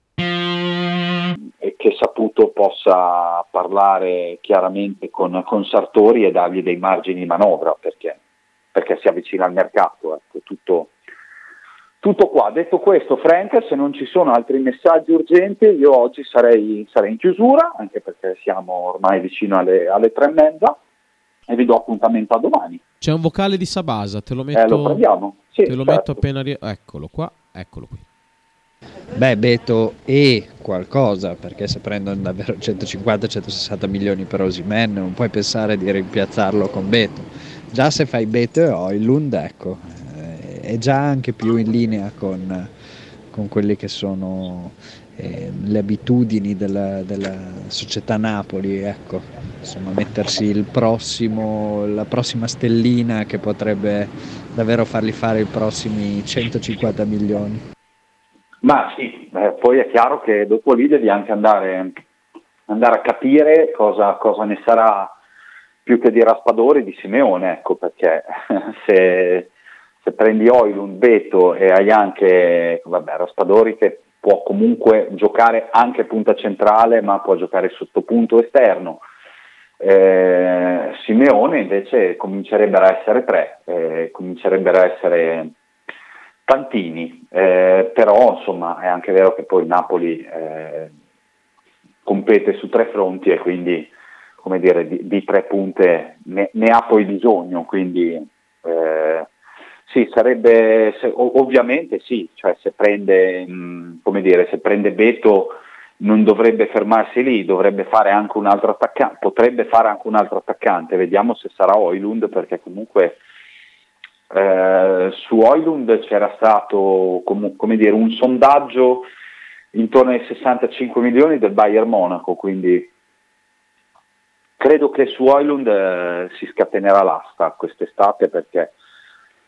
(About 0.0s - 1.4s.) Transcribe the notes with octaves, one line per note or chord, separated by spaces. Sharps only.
F3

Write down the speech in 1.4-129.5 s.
che, Saputo possa parlare chiaramente con, con, Sartori e dargli dei margini di manovra perché, perché si avvicina al mercato. Ecco. Tutto, Tutto qua, detto questo Frank, se non ci sono altri messaggi urgenti io oggi sarei, sarei in chiusura, anche perché siamo ormai vicino alle, alle tre e mezza e vi do appuntamento a domani. C'è un vocale di Sabasa, te lo metto, Eh, lo prendiamo? Sì, te lo certo. metto appena... ri- Eccolo qua, eccolo qui. Beh, Beto e qualcosa, perché se prendono davvero 150-160 milioni per Osimen non puoi pensare di rimpiazzarlo con Beto. Già se fai Beto e Oilund, ecco, eh, è già anche più in linea con, con quelle che sono eh, le abitudini della, della società Napoli, ecco. Insomma, mettersi il prossimo, la prossima stellina che potrebbe davvero fargli fare i prossimi 150 milioni. Ma sì, eh, poi è chiaro che dopo lì devi anche andare, andare a capire cosa, cosa ne sarà più che di Raspadori di Simeone, ecco, perché se, se prendi Oilund, Beto e hai anche vabbè, Raspadori che può comunque giocare anche punta centrale ma può giocare sotto punto esterno, eh, Simeone invece comincerebbero a essere tre, eh, comincerebbero a essere tantini, eh, però insomma è anche vero che poi Napoli eh, compete su tre fronti e quindi come dire, di, di tre punte ne, ne ha poi bisogno, quindi eh, sì, sarebbe se- ov- ovviamente sì, cioè se prende, mh, come dire, se prende Beto non dovrebbe fermarsi lì, dovrebbe fare anche un altro attaccante, potrebbe fare anche un altro attaccante, vediamo se sarà Oilund perché comunque eh, su Oilund c'era stato com- come dire, un sondaggio intorno ai 65 milioni del Bayern Monaco, quindi credo che su Oilund eh, si scatenerà l'asta quest'estate perché